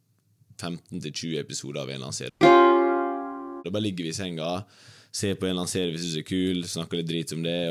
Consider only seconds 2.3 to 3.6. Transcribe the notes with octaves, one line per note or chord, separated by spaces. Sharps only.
C#4 F4 G4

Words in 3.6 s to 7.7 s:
Da bare ligger vi i senga, ser på en eller annen serie vi syns er kul, snakker litt drit om det,